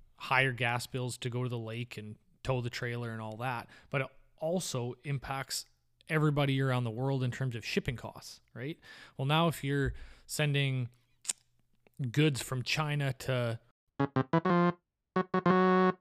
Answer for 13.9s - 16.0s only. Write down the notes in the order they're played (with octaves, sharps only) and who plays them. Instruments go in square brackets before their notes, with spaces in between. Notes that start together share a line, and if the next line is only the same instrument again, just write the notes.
[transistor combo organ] C#3
C3
E3
F#3
F3
F#3
F#3
F3
F#3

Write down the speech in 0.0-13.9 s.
higher gas bills to go to the lake and tow the trailer and all that. But it also impacts everybody around the world in terms of shipping costs, right? Well, now if you're sending goods from China to